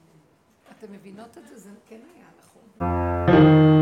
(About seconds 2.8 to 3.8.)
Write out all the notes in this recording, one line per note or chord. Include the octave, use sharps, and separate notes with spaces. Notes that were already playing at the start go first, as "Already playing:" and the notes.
Already playing: F2 F3
F3
D#3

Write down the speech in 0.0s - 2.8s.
אתם מבינות את זה? זה כן היה נכון.